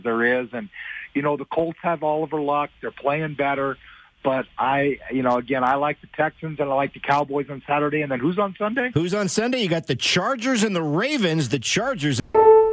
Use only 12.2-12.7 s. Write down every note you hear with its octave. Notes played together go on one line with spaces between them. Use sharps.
A4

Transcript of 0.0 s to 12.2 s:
there is, and you know the Colts have Oliver Luck. They're playing better. But I, you know, again, I like the Texans and I like the Cowboys on Saturday. And then who's on Sunday? Who's on Sunday? You got the Chargers and the Ravens. The Chargers,